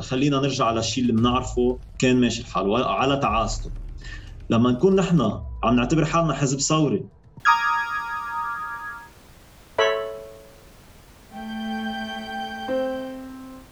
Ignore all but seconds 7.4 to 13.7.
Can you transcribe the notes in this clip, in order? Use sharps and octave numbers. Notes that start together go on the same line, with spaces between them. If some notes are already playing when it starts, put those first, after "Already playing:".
A#5 D6 D#6 F6 G#6
A4 C#5 E5 B5
A3 G5 G6
C4